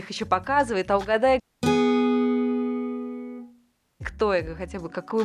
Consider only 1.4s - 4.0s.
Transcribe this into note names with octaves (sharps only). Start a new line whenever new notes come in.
B3 G#4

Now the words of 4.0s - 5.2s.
кто я, хотя бы какую